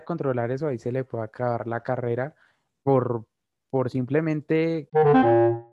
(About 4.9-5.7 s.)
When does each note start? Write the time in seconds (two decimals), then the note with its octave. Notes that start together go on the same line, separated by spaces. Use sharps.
4.95 D#3
5.04 D3
5.14 C4
5.23 A#2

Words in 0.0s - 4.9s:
controlar eso, ahí se le puede acabar la carrera por, por simplemente